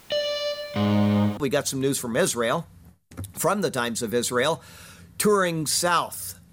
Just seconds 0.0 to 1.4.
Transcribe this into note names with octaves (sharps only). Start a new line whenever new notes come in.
D5
G#2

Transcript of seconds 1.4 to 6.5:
we got some news from Israel, from the Times of Israel. Touring south,